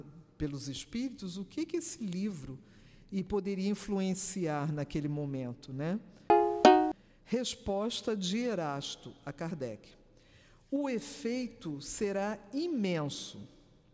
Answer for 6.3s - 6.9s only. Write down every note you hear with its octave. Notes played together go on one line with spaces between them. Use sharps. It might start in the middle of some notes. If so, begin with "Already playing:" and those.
Already playing: F4 G#4
D#4 F#4